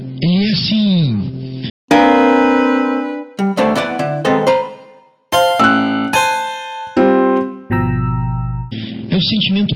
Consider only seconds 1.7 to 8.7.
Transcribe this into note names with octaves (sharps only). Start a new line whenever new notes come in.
A#3 C4 D4 B4
G3
D#2 D3 A3 C5 D5 A5
B3 E4 D5 F#5
D3 E4
D#3 G#3 B3 C4 A4 C5
C5 A#5 B5
C5 F5 A5 C6
A1 E6 F#6
C5 G#5 A5
G3 C4 F4
G#1 B2 F3 G5 A#5 E6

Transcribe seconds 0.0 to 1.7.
ele é assim,